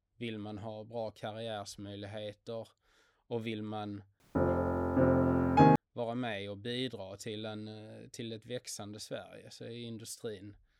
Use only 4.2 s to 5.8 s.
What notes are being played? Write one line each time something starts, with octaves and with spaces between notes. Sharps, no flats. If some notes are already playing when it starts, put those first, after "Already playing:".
F1 F2 C3
F1 F2 C3
C3 D#3 A#3 G#5